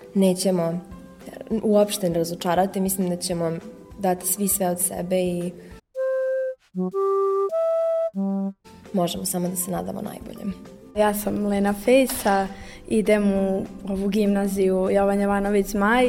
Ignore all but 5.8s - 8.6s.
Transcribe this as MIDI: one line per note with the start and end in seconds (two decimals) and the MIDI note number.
5.96 6.50 72
6.75 6.88 54
6.93 7.49 67
7.51 8.07 76
8.15 8.47 55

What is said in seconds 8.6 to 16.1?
možemo samo da se nadamo najboljem. Ja sam Lena Fejsa, idem u ovu gimnaziju Jovan Jovanović Zmaj.